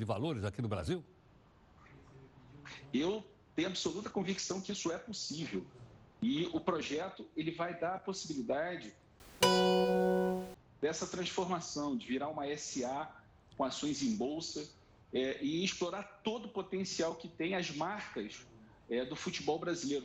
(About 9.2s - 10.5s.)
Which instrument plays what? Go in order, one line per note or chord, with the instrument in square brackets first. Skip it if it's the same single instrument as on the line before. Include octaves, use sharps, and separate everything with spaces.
[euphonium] F#3 [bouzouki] B4
[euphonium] F#3